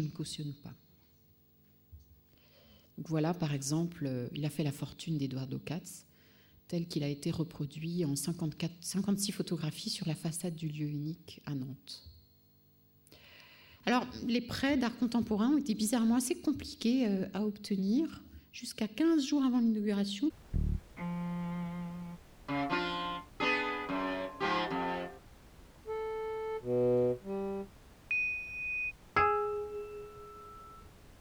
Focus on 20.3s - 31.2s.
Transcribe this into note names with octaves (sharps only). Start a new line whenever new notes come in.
D1
F3
C#3
F3 D4 F4
B3 D4 G#4
F#2
G#2 F3 G4
F2
A4
B2
G3
D#7
G#4 E6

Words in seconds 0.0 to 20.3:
ne cautionne pas. Voilà, par exemple, euh, il a fait la fortune d'Eduardo Katz, tel qu'il a été reproduit en 54, 56 photographies sur la façade du lieu unique à Nantes. Alors, les prêts d'art contemporain ont été bizarrement assez compliqués euh, à obtenir. Jusqu'à 15 jours avant l'inauguration,